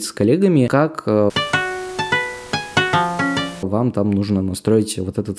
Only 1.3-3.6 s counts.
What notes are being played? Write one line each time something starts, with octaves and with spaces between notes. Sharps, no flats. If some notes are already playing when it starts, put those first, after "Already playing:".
D5
F#4
A5
B4
G#5
F#4
F3
C#4
D5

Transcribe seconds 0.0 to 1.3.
с коллегами, как э,